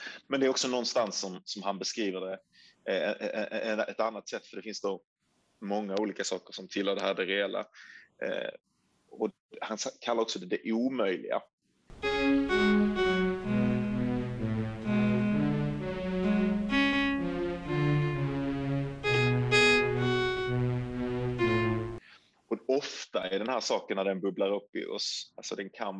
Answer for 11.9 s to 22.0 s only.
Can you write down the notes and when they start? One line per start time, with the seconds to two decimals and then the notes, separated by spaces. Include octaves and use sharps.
12.02 C#4 G#4
12.49 G#3 F#4
12.96 F#3 F#4
13.43 B2 G#3
13.90 B2
14.36 A2
14.83 B2 G#3
15.30 D3
15.77 F#3
16.23 G#3
16.71 C#4
17.17 F3
17.64 D3 F4
18.12 C#3
19.04 B2 G#4
19.52 G#4
19.98 F#4
20.46 B2
20.92 B2
21.39 A2 F4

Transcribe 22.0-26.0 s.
Och ofta är den här saken när den bubblar upp i oss, alltså den kan